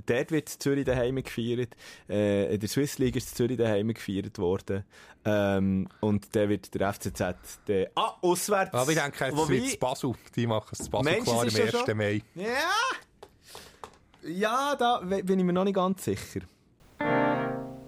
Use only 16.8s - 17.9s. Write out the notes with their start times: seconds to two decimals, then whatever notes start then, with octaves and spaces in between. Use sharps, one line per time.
17.01 C3 D#3 A#3 D4